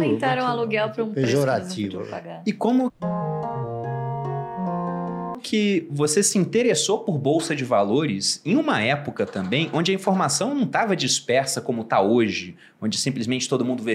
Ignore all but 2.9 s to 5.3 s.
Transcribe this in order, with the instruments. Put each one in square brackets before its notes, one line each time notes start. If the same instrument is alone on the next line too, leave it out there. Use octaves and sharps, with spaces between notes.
[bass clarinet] F3 [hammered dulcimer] G#3
[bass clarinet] D#3
[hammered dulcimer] A#3
[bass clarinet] C3
A#2
[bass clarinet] C3 [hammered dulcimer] G#4
[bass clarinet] C#3
[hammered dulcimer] F#4
[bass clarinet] F#3
[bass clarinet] F3 [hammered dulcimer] F4
[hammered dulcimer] C4
A#3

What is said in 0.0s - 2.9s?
Aumentaram muito, o aluguel para um pejorativo. E como